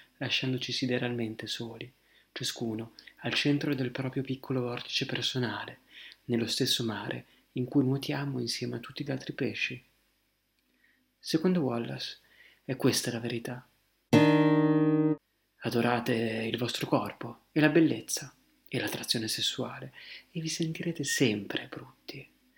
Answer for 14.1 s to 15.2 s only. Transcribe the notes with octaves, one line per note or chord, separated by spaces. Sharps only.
D#3 D4